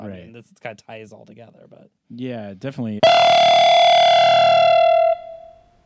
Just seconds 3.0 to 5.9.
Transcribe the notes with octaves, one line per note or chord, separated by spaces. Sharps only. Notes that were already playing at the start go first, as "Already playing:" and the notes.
E5 F5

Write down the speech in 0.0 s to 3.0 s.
I right. mean, this kind of ties all together. But Yeah, definitely.